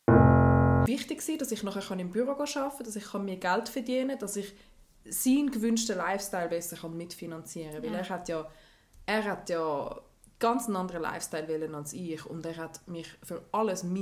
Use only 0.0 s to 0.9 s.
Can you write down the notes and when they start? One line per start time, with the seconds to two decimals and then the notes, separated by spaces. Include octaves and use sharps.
0.08 F1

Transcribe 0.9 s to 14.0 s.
wichtig gewesen, dass ich nachher im Büro arbeiten kann, dass ich mehr Geld verdienen kann, dass ich seinen gewünschten Lifestyle besser kann mitfinanzieren kann. Weil er hat ja, er hat ja ganz einen anderen Lifestyle wählen als ich und er hat mich für alles